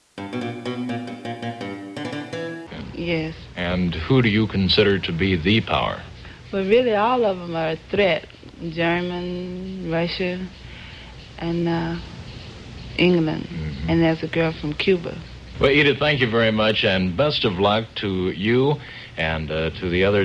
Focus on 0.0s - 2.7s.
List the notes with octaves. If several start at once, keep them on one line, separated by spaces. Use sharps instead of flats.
G2
B2
A#2
B2
A#2
G2
A#2
A#2
G2
D3
E3
D3
E3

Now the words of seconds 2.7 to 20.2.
then. Yes. And who do you consider to be the power? Well, really, all of them are a threat. German, Russia, and uh, England. And there's a girl from Cuba. Well, Edith, thank you very much, and best of luck to you and uh, to the other